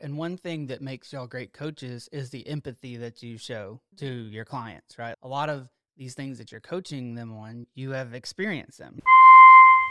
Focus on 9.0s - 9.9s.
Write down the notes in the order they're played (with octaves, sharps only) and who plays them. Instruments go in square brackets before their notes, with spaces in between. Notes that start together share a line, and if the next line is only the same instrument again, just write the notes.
[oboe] C6